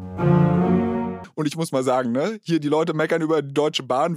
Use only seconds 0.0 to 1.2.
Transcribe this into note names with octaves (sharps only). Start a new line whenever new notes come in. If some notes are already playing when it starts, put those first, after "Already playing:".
Already playing: F#2
D3 F3
F#3 A#3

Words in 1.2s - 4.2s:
Und ich muss mal sagen, ne, hier die Leute meckern über die Deutsche Bahn.